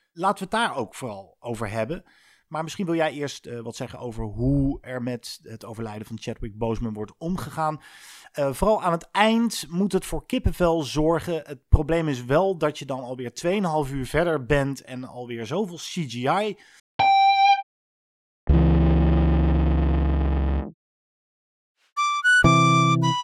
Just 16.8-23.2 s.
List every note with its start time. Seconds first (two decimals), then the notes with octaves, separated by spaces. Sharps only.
17.00 G5
18.49 C#2 E3
21.97 D6
22.24 F#6
22.44 C3 E3 D6
23.02 B5